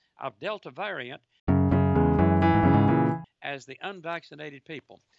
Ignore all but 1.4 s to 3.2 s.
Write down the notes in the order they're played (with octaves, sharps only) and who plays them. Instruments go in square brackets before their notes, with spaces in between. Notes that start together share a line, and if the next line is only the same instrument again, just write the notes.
[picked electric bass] F#2 [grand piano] C#3
[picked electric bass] F#2 [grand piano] C#3
[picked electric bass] E2 [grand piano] G#3
[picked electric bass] F#2 [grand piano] E3
[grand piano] E3
[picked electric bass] G#2
[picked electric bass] F#2 [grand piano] C#3
[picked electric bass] G#2
[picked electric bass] A#2 [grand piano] E3